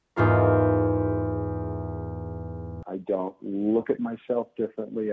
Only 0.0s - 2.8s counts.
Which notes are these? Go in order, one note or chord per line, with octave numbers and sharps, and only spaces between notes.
E2 G#2 F4 A#4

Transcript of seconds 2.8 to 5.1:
I don't look at myself differently.